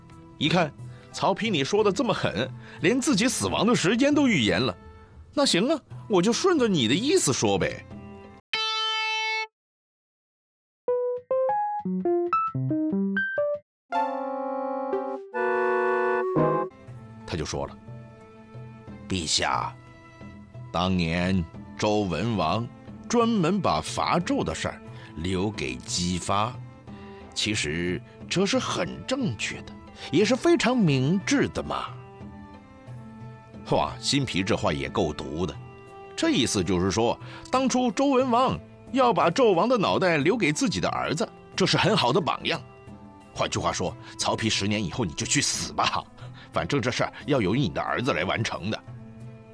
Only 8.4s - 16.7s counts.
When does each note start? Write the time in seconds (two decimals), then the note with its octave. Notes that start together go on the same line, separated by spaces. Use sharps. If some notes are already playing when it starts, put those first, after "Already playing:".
8.54 A4
10.88 B4
11.31 C5
11.49 G#5
11.85 F#3
12.05 F4
12.33 E6
12.55 C3
12.71 D#4
12.92 G3
13.17 G6
13.38 D5
13.92 C4 C#4 F5 A5
14.93 G4
15.35 A#3 F#4 B4 A5
16.36 D#3 E3 G#3 B3 D#4 C5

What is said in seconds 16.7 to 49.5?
他就说了：“陛下，当年周文王。”专门把伐纣的事儿留给姬发，其实这是很正确的，也是非常明智的嘛。哇，辛毗这话也够毒的，这意思就是说，当初周文王要把纣王的脑袋留给自己的儿子，这是很好的榜样。换句话说，曹丕十年以后你就去死吧，反正这事儿要由你的儿子来完成的。